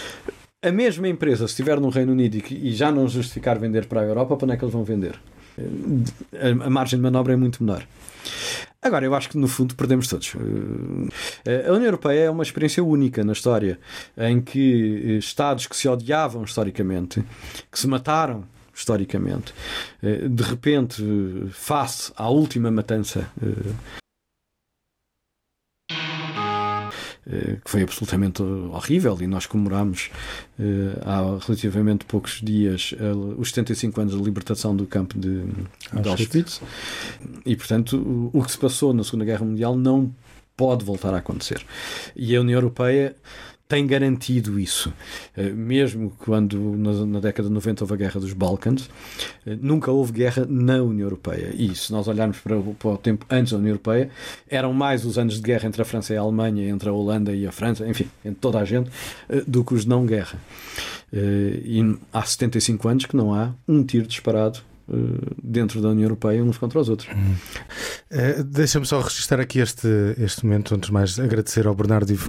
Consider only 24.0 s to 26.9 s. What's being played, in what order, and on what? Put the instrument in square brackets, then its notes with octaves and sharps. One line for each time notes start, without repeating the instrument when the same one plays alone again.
[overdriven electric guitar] D#3 E3
[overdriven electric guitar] G#2 [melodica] G#4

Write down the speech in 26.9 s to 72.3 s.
que foi absolutamente horrível, e nós comemoramos há relativamente poucos dias os 75 anos da libertação do campo de, de Auschwitz, e portanto, o que se passou na Segunda Guerra Mundial não pode voltar a acontecer. E a União Europeia tem garantido isso. Eh, mesmo quando na, década de 90 houve a guerra dos Balcãs, eh, nunca houve guerra na União Europeia. E se nós olharmos para o, para o, tempo antes da União Europeia, eram mais os anos de guerra entre a França e a Alemanha, entre a Holanda e a França, enfim, entre toda a gente, eh, do que os não guerra. E há 75 anos que não há um tiro disparado dentro da União Europeia uns contra os outros. Uhum. Uh, Deixa-me só registrar aqui este, este momento, antes de mais agradecer ao Bernardo Ivo